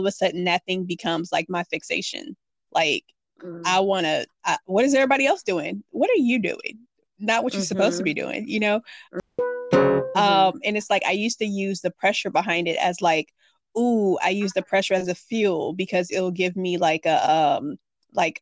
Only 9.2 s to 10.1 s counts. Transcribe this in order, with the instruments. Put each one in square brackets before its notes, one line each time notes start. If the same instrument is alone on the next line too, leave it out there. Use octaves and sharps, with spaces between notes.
[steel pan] B4
[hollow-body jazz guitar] D2 C#3 F#3 [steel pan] C5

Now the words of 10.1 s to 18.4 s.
Um, and it's like I used to use the pressure behind it as like, ooh, I use the pressure as a fuel because it'll give me like a um like